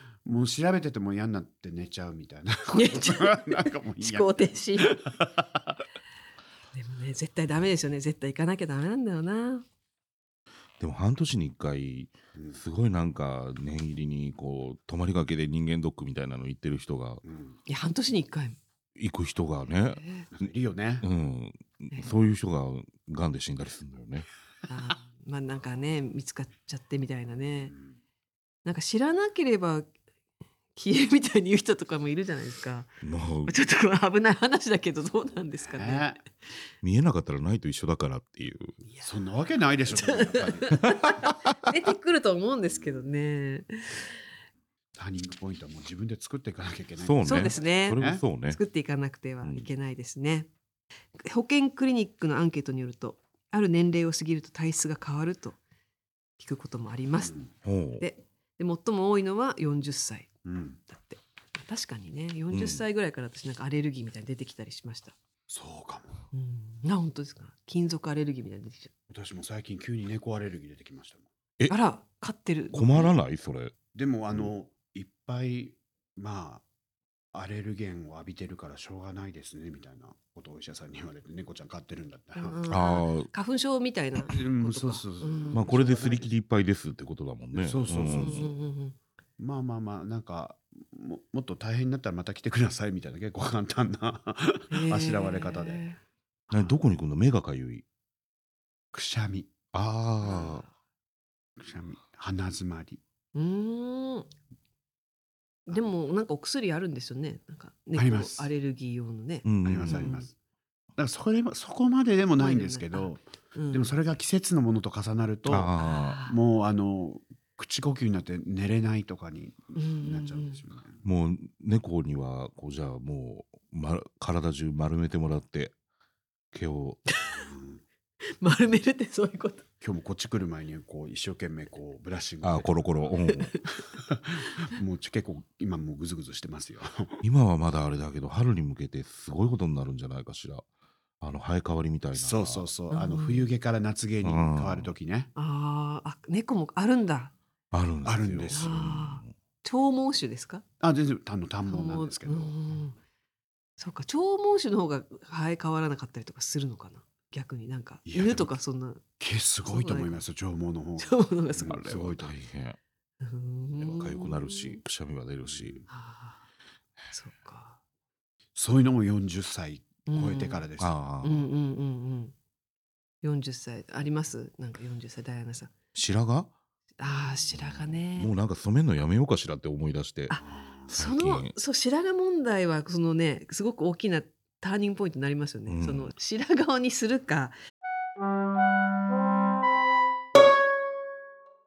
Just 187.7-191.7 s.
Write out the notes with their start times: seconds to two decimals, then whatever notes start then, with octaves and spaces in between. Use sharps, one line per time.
187.83 F#5
188.18 G3 G4
188.57 F#5
189.11 C4
189.63 B5
190.35 C#5